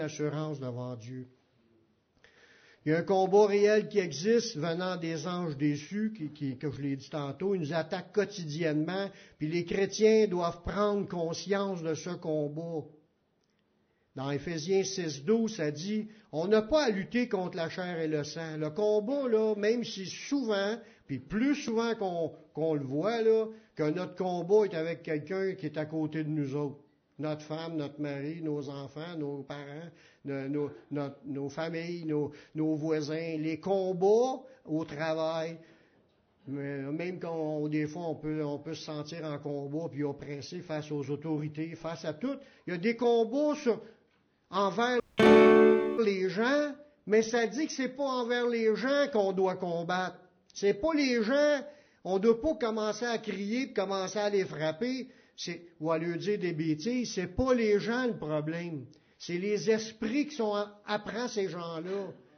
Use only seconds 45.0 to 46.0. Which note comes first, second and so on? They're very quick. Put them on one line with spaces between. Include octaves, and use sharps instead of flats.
A3 F#4 D4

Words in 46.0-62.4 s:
les gens, mais ça dit que c'est pas envers les gens qu'on doit combattre. C'est pas les gens, on doit pas commencer à crier commencer à les frapper, ou à leur dire des bêtises. C'est pas les gens le problème. C'est les esprits qui sont après ces gens-là.